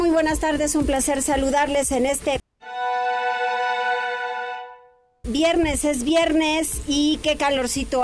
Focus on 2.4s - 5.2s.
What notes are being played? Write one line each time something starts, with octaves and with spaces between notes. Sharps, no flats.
B4 F#5 A5